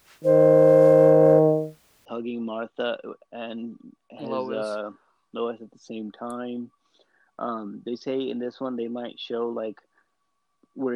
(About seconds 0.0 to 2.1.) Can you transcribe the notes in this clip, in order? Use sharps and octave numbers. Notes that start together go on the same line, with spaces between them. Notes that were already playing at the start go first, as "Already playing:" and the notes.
D#3 C5